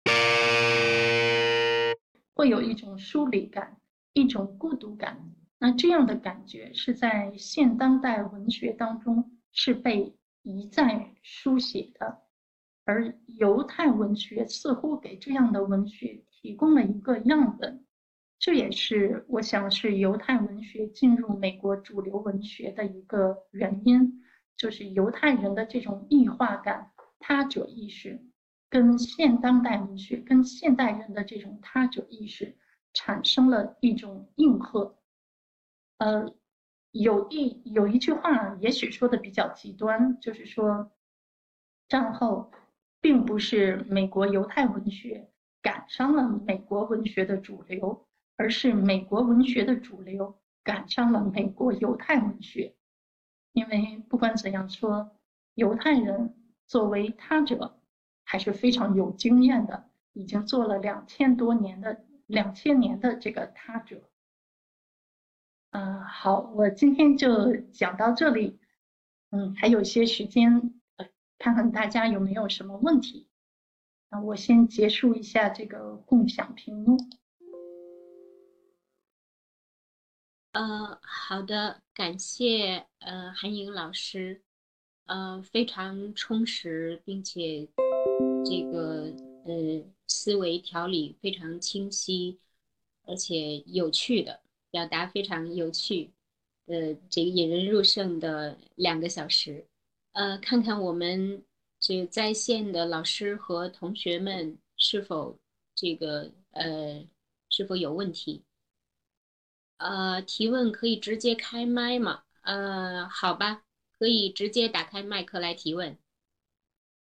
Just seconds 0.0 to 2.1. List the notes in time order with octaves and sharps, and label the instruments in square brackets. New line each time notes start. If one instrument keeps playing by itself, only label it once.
[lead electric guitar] A#4 D5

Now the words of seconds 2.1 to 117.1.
会有一种疏离感，一种孤独感。那这样的感觉是在现当代文学当中是被一再书写的。而犹太文学似乎给这样的文学提供了一个样本，这也是我想是犹太文学进入美国主流文学的一个原因，就是犹太人的这种异化感、他者意识，跟现当代文学、跟现代人的这种他者意识产生了一种应和。呃，有一有一句话，也许说的比较极端，就是说战后。并不是美国犹太文学赶上了美国文学的主流，而是美国文学的主流赶上了美国犹太文学。因为不管怎样说，犹太人作为他者还是非常有经验的，已经做了两千多年的两千年的这个他者。嗯，好，我今天就讲到这里。嗯，还有些时间。呃看看大家有没有什么问题？那我先结束一下这个共享屏幕。呃，好的，感谢呃韩颖老师，呃非常充实，并且这个呃思维条理非常清晰，而且有趣的表达非常有趣，呃这个引人入胜的两个小时。呃，看看我们这在线的老师和同学们是否这个呃是否有问题？呃，提问可以直接开麦吗？呃，好吧，可以直接打开麦克来提问。